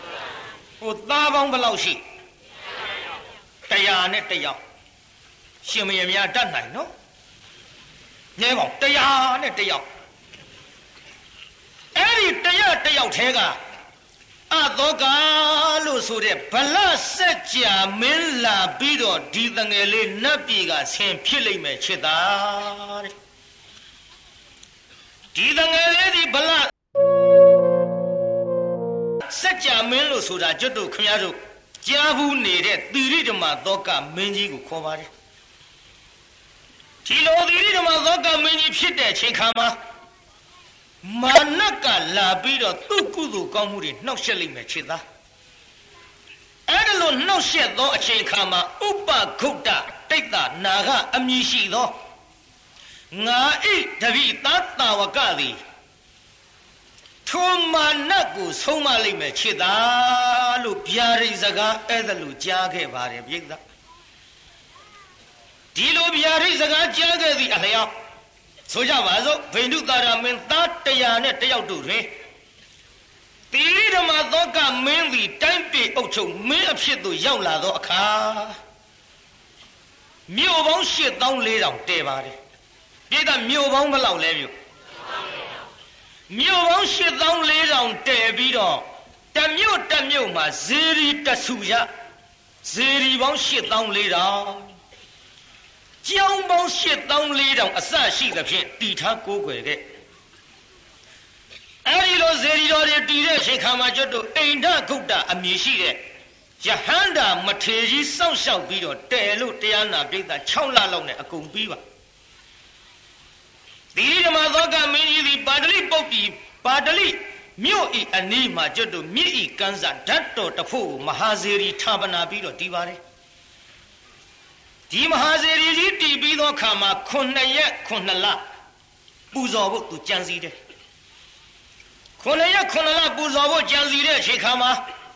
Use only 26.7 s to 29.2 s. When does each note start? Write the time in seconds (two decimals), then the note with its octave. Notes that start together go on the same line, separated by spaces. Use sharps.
26.95 A#2 F3 C#5
27.56 C5
27.86 C#5
28.16 A#2 F3
28.46 C5
28.77 A#4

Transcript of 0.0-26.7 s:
ဟိုသားပေါင်းဘယ်လောက်ရှိတရားနဲ့တယောက်ရှင်မယများတတ်နိုင်နော်ညဲပေါင်းတရားနဲ့တယောက်အဲ့ဒီတရားတယောက်ထဲကအသောကလို့ဆိုတဲ့ဗလစက်ကြာမင်းလာပြီးတော့ဒီတငယ်လေးနတ်ပြည်ကဆင်ဖြစ်လိမ့်မယ်ချစ်တာတဲ့ဒီတငယ်လေးဒီဗလ